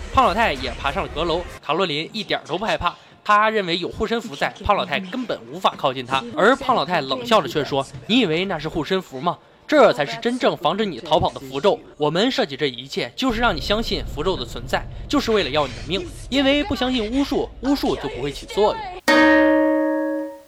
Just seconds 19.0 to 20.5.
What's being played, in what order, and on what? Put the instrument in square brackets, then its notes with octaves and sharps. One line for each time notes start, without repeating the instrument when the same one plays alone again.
[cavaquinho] D#4 [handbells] C#5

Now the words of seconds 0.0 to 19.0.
胖老太也爬上了阁楼，卡洛琳一点都不害怕。他认为有护身符在，胖老太根本无法靠近他。而胖老太冷笑着却说：“你以为那是护身符吗？”这才是真正防止你逃跑的符咒。我们设计这一切，就是让你相信符咒的存在，就是为了要你的命。因为不相信巫术，巫术就不会起作用。